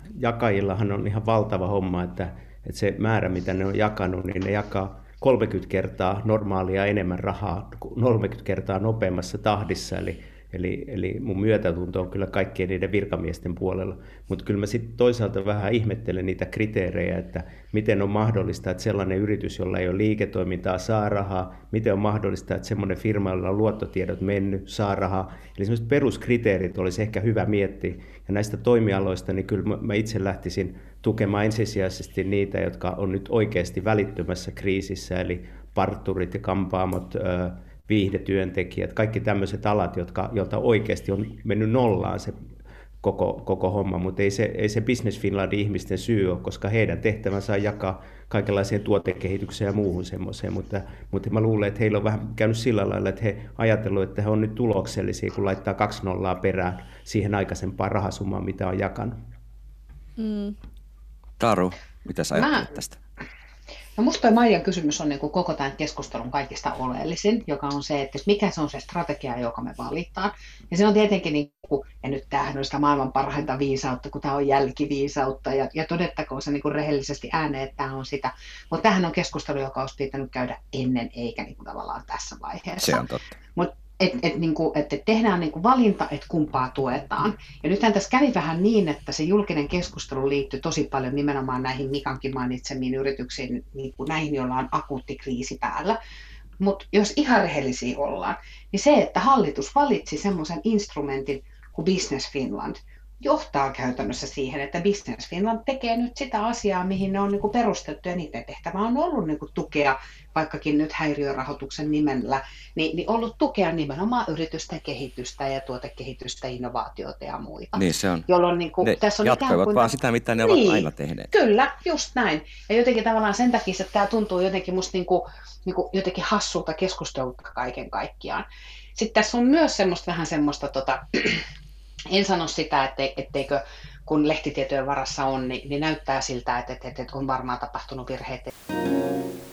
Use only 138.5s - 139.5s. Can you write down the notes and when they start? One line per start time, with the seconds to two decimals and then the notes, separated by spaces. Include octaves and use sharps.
138.69 C3 F#3 A#3 D#4 F4
138.85 C#4